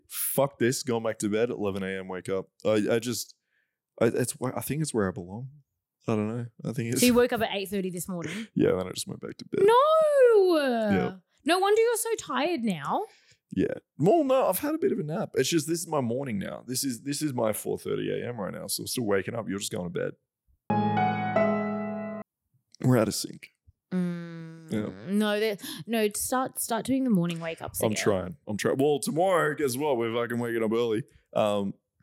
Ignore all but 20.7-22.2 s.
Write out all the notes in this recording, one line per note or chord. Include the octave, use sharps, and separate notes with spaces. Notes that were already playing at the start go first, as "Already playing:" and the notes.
Already playing: A2 E3 G#3 G#5
F#5
G#3 E5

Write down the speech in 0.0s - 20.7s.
Fuck this. Going back to bed at 11 a.m. Wake up. I, I just, I, it's I think it's where I belong. I don't know. I think it's, So you woke up at 8:30 this morning. yeah, then I just went back to bed. No. Yeah. No wonder you're so tired now. Yeah. Well, no, I've had a bit of a nap. It's just this is my morning now. This is this is my 4:30 a.m. right now. So I'm still waking up. You're just going to bed.